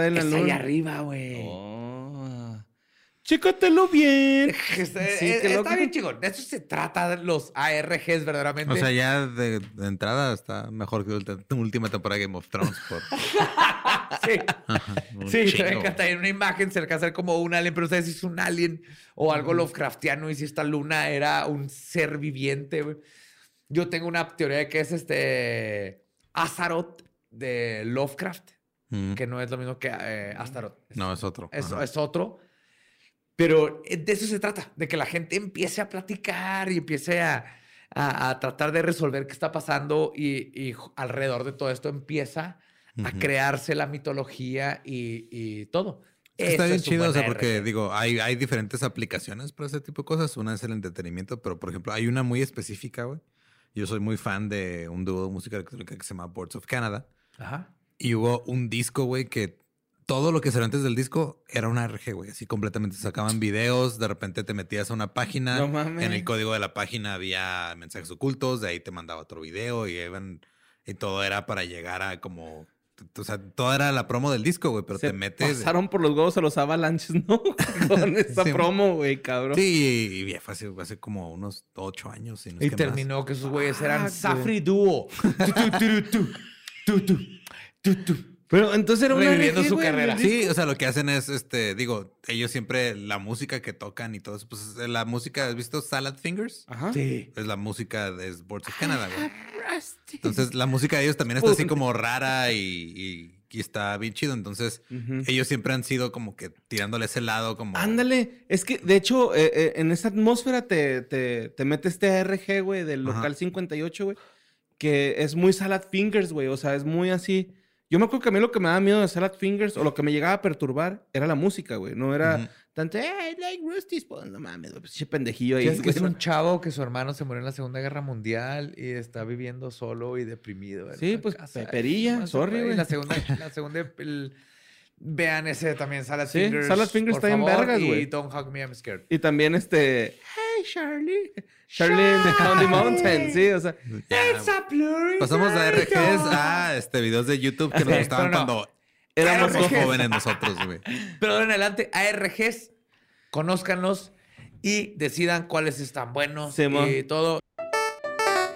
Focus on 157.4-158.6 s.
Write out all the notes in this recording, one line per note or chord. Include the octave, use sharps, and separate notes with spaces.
E5
A4 D5
D5
A4
G4 D5
F#4 E5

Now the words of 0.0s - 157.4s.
de la Es luna. allá arriba, güey. Oh. Chécatelo bien. Está, Sí, eh, qué está loco. bien chingón. De eso se trata de los ARGs verdaderamente. O sea, ya de, de entrada está mejor que la última temporada de Game of Thrones. Por sí. un Sí, chingo. hasta en una imagen se alcanza a ver como un alien, pero ustedes si es un alien o algo Lovecraftiano y si esta luna era un ser viviente. Yo tengo una teoría de que es este Azaroth de Lovecraft, Mm. que no es lo mismo que eh, Astaroth. No, es otro. Es otro. Pero eh, de eso se trata, de que la gente empiece a platicar y empiece a, a- a tratar de resolver qué está pasando y, alrededor de todo esto empieza a crearse la mitología y, y todo. Está Eso bien es chido, o sea, porque digo, hay, hay diferentes aplicaciones para ese tipo de cosas. Una es el entretenimiento, pero por ejemplo, hay una muy específica, güey. Yo soy muy fan de un dúo de música electrónica que se llama Boards of Canada. Ajá. Y hubo un disco, güey, que todo lo que salió antes del disco era una RG, güey. Así completamente sacaban videos, de repente te metías a una página. No mames. En el código de la página había mensajes ocultos, de ahí te mandaba otro video y iban. Y todo era para llegar a como. O sea, todo era la promo del disco, güey, pero Se te metes. pasaron por los huevos a los avalanches, ¿no? Con esta Sí. promo, güey, cabrón. Sí, y fue hace, hace como unos ocho años. si no es Y que terminó que esos güeyes eran Ah, Safri Duo. Pero entonces era una Reviviendo RG, su güey, carrera. Sí, o sea, lo que hacen es, este, digo, ellos siempre, la música que tocan y todo eso, pues la música, ¿has visto Salad Fingers? Ajá. Sí. Es la música de Sports of Canada, güey. Entonces, la música de ellos también está así como rara y, y- y está bien chido. Entonces, ellos siempre han sido como que tirándole ese lado como... Ándale, es que de hecho eh, eh, en esa atmósfera te, te, te mete este ARG, güey, del Ajá. local 58, güey, que es muy Salad Fingers, güey, o sea, es muy así. Yo me acuerdo que a mí lo que me daba miedo de Salad Fingers o lo que me llegaba a perturbar era la música, güey, no era tanto, hey, like Rusty's, pues no mames, güey, ese pendejillo ahí. Es que es güey. un chavo que su hermano se murió en la Segunda Guerra Mundial y está viviendo solo y deprimido. Sí, pues, casa. peperilla, Ay, sorry, güey. La segunda, la segunda el- vean ese también, Salad Sí, Fingers. Salad Fingers está favor, vergas, y güey. Don't Hug Me, I'm Scared. Y también este, hey, Charlie, Charlie in the County Mountain, sí, o sea, Ya, a blurry Pasamos de night, RGs oh. a este, videos de YouTube que nos Sí, gustaban no. cuando éramos jóvenes nosotros, güey. Pero en adelante, ARGs, conózcanlos y decidan cuáles están buenos y todo.